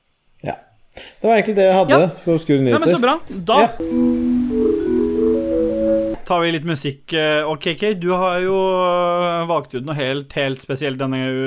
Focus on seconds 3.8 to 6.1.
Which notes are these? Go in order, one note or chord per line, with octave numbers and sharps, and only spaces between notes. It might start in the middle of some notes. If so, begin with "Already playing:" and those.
Already playing: E4 B4
B3
B3
D4
A4
E4 G#4
F#4
B3
G#4
E4 A4
E4 C#5
B4
A3
C#5
E4
C#5